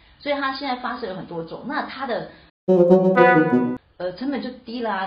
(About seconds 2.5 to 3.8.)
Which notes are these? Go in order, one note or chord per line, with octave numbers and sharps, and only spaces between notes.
F#3
F3
F#3
F#3
F3 B3
D#3
B2